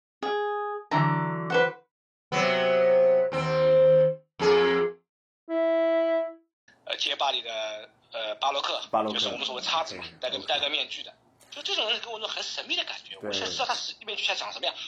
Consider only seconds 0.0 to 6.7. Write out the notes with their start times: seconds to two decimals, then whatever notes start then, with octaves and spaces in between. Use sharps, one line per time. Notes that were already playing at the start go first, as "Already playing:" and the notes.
0.23 G#4
0.91 D3 E3 F#3 A#5
1.50 B4 C5 F#5
2.32 C3 F#3 B3
3.32 D#2 C4
4.39 F2 A#3 G#4
5.49 E4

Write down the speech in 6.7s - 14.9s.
呃街霸里的呃巴洛克，巴洛克就是我们所谓叉子嘛，戴个戴个面具的。就这种人给我一种很神秘的感觉，对我想知道他是面具下长什么样。